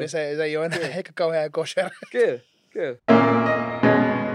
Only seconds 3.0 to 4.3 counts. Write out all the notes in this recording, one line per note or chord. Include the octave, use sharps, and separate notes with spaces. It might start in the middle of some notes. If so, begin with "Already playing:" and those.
A#2 A#3 C#4 E5
D#5
B2 G#3 C#4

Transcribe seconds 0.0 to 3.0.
niin se, se ei ole enää ehkä kauhean kosher. Kyllä, kyllä.